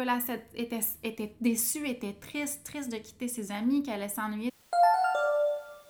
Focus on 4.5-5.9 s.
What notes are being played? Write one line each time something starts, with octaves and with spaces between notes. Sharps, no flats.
F5
A5
F#5
F6
D5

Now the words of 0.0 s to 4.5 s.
Là elle était, était déçue était triste triste de quitter ses amis qu'elle allait s'ennuyer